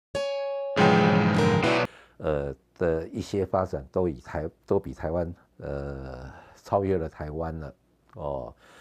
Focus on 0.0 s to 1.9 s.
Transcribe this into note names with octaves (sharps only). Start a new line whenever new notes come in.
C#5 G#5
B1 G#2 C#3 E3 F3 G#3 G5
F#2 D3 A#4
B2 F#3 E4 B4 D5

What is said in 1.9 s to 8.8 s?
呃的一些发展，都以台都比台湾呃超越了台湾了哦。